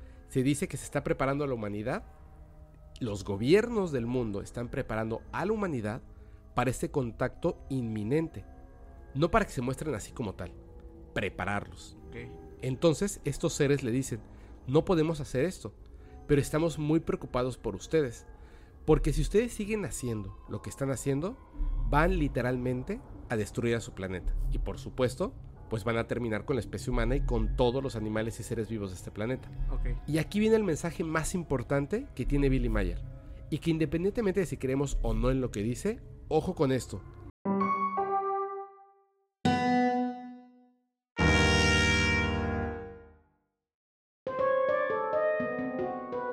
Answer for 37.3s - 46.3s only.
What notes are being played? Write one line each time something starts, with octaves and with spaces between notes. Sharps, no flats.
G3
C#6
G4
B3
G1 D#2 A#4
C5
C#5
D5
A4
D#5
B3
C4
F#4
B4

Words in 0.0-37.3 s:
se dice que se está preparando a la humanidad, los gobiernos del mundo están preparando a la humanidad para este contacto inminente. No para que se muestren así como tal, prepararlos. Entonces estos seres le dicen, no podemos hacer esto, pero estamos muy preocupados por ustedes. Porque si ustedes siguen haciendo lo que están haciendo, van literalmente a destruir a su planeta. Y por supuesto, pues van a terminar con la especie humana y con todos los animales y seres vivos de este planeta. Y aquí viene el mensaje más importante que tiene Billy Mayer. Y que independientemente de si creemos o no en lo que dice, ojo con esto.